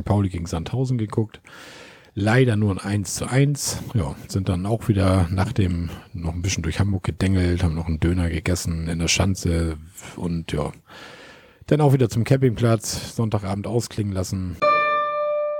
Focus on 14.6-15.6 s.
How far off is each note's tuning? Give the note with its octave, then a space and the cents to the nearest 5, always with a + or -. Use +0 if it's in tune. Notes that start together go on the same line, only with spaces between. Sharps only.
D5 +20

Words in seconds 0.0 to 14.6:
Pauli gegen Sandhausen geguckt. Leider nur ein 1 zu 1. Ja, sind dann auch wieder nach dem noch ein bisschen durch Hamburg gedengelt, haben noch einen Döner gegessen in der Schanze und ja, dann auch wieder zum Campingplatz, Sonntagabend ausklingen lassen.